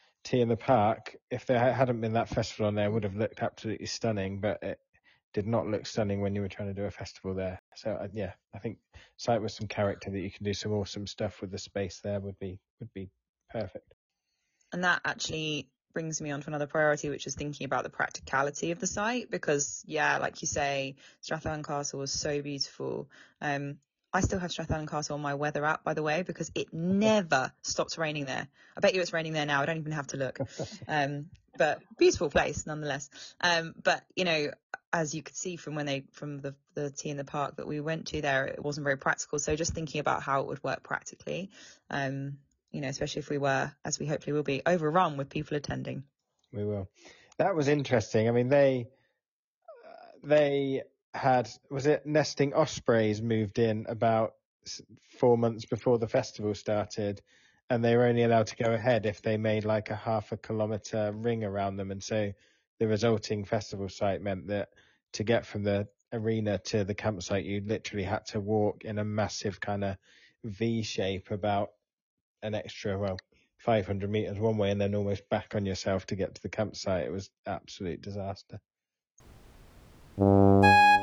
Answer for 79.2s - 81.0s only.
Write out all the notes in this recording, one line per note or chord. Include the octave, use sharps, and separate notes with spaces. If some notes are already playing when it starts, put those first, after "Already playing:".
G2
G#5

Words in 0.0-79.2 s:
T in the Park, if there hadn't been that festival on there, it would have looked absolutely stunning. But it did not look stunning when you were trying to do a festival there. So uh, yeah, I think site with some character that you can do some awesome stuff with the space there would be would be perfect. And that actually brings me on to another priority, which is thinking about the practicality of the site. Because yeah, like you say, Strathallan Castle was so beautiful. Um, I still have Strathallan Castle on my weather app, by the way, because it never stops raining there. I bet you it's raining there now. I don't even have to look. Um, but beautiful place nonetheless. Um, but you know, as you could see from when they from the the T in the Park that we went to there, it wasn't very practical. So just thinking about how it would work practically, um, you know, especially if we were, as we hopefully will be, overrun with people attending. We will. That was interesting. I mean, they uh, they had was it nesting ospreys moved in about four months before the festival started, and they were only allowed to go ahead if they made like a half a kilometer ring around them, and so the resulting festival site meant that to get from the arena to the campsite, you literally had to walk in a massive kind of V shape about an extra well 500 meters one way and then almost back on yourself to get to the campsite. It was absolute disaster.